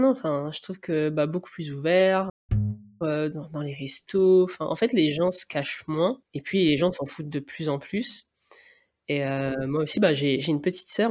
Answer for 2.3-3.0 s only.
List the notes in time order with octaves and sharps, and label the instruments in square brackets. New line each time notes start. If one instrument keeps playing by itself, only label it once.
[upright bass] G#2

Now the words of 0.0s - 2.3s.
non, enfin, je trouve que bah, beaucoup plus ouvert